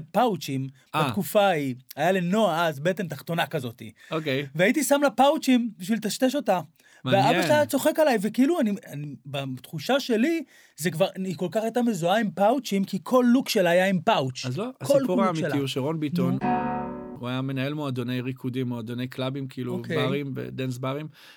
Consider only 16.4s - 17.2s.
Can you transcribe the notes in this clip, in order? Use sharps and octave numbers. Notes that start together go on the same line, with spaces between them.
D2 D3 F#3 B3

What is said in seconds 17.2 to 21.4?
הוא היה מנהל מועדוני ריקודים, מועדוני קלאבים, כאילו אוקיי. ברים, dance ברים,